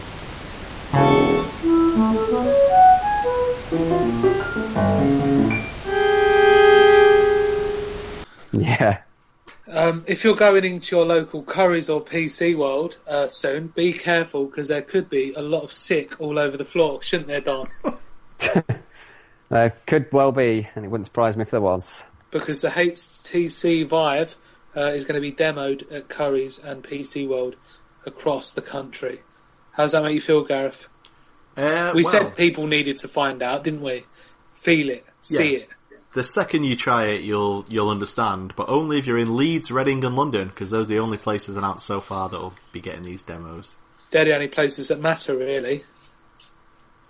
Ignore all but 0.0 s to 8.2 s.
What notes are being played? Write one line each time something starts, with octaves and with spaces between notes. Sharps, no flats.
E1 C#3 A4 C#6
E4
A3
A4
B3
C#5
F#5
G#5
B4
E3
F4
A#2
G4
F6
A3
G1
C#3
C#3
A2
D7
G4 G#4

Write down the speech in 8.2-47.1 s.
yeah, Um, if you're going into your local Curry's or PC World uh, soon, be careful because there could be a lot of sick all over the floor, shouldn't there, Don? uh, could well be, and it wouldn't surprise me if there was. because the HTC Vive uh, is going to be demoed at Curry's and PC World across the country. How does that make you feel, Gareth? Uh, We well, said people needed to find out, didn't we? Feel it, see Yeah. it. The second you try it, you'll you'll understand, but only if you're in Leeds, Reading, and London, because those are the only places announced so far that'll be getting these demos. They're the only places that matter, really.